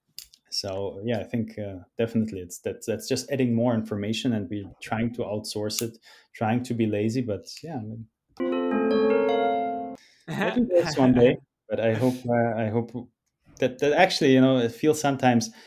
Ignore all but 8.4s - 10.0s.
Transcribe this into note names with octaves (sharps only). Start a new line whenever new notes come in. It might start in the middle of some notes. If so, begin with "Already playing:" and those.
Already playing: C4 F4
A4
A3 C#4
A3 C#5
A#4
F5